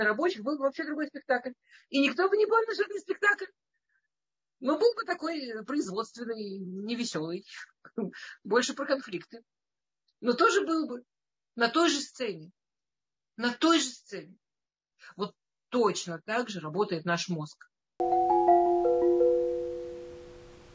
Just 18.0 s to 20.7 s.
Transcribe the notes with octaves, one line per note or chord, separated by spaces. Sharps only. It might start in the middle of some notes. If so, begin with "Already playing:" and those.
Already playing: F4 B4 F5 F#5
F4 F#5
F4 G#5
F4 F5
F4
B4
F4
B4